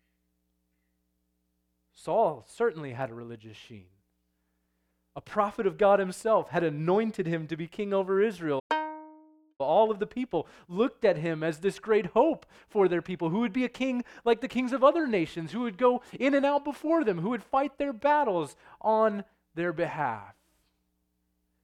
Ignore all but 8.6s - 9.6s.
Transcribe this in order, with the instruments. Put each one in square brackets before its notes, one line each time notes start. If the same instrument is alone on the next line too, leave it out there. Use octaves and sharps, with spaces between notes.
[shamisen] D#4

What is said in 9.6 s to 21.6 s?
All of the people looked at him as this great hope for their people, who would be a king like the kings of other nations, who would go in and out before them, who would fight their battles on their behalf.